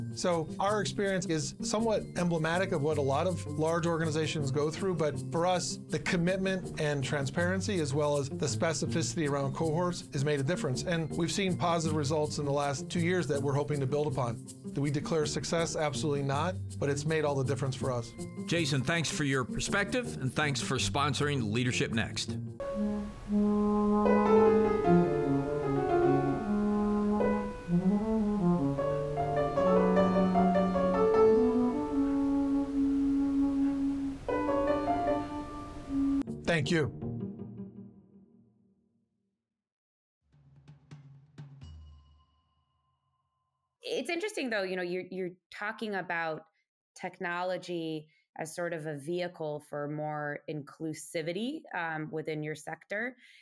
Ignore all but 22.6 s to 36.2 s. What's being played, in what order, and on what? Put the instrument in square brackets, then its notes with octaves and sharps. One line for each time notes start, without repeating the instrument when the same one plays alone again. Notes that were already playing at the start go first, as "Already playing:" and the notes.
Already playing: [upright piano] C#5
[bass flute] G#3
G#3
[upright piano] B4
A4
A4
G#4
G#4
[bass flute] F3 [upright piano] F4
[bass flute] D3
C#3
D3
[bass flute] C#3 [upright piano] G#4
[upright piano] F#4
[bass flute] D3
[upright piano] F4
[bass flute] C#3 [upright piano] F#4
[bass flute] C#3
A3
G#3
[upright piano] B4
[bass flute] F3
F#3
G#3
A3
G#3
F3
C#3
[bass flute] D3 [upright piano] C#5
[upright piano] F5
D5
[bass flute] F#3 [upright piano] C#5
[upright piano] A4
B4
D5
D5
F5
D5
C#5
A4
[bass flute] A3 [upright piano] A4
[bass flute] B3
B3
D4
C#4
C#4
[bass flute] D4 [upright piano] B4
[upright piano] C#5
D5
F5
D5
[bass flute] C#4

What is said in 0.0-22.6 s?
So, our experience is somewhat emblematic of what a lot of large organizations go through, but for us, the commitment and transparency as well as the specificity around cohorts has made a difference. And we've seen positive results in the last two years that we're hoping to build upon. Do we declare success? Absolutely not, but it's made all the difference for us. Jason, thanks for your perspective and thanks for sponsoring Leadership Next.